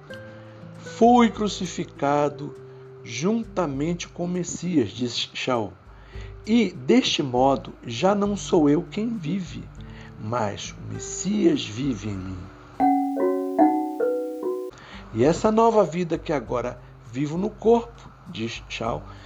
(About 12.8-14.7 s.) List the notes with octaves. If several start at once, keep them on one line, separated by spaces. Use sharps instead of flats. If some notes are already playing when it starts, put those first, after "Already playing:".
Already playing: C#4 F#5
F#4 C#5
D#4 F#5
B4
F#4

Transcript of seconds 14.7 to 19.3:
E essa nova vida que agora vivo no corpo, diz Shaul,